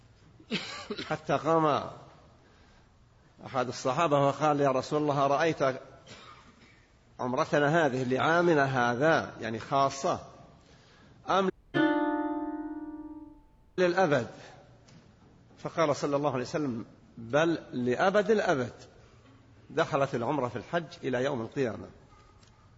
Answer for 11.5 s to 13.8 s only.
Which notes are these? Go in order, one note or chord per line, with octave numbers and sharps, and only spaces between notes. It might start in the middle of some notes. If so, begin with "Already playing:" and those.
D4 D#4 F4 C6